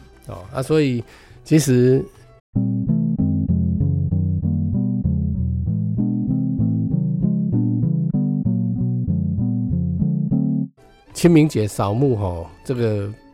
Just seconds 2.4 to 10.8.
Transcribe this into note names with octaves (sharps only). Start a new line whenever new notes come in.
A#2 G3 C4
C3 E3 A3
F#2 D#3 G#3 C4
F2 C3 F3 G#3
F#2 C#3 E3
F#2 D#3 F#3
F#2 D#3 G3 A#3
B2 G3 B3
E2 C#3 F3 G#3
E2 B2 F#3
A2 E3 G#3
B2 G#3 B3 D4
C3 E3 G#3 C4
A2 E3 A3 C4
C3 D#3 F#3
C#3 F3 G#3
A#2 G3 B3 D4
C#3 E3 G3
D3 G3 B3
A#2 F#3 A#3
B2 F#3 B3
F#2 D3 F3 G#3
A#2 G3 B3
F2 C#3 F3
D3 F3 G#3
D3 F#3 A3 C4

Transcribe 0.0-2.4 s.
哦，啊，所以其实